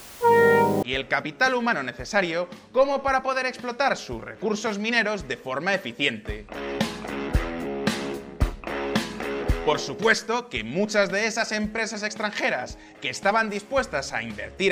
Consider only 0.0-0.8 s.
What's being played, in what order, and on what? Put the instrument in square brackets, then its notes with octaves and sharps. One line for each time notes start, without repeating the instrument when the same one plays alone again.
[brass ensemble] G#2 D#3 G3 B3 A#4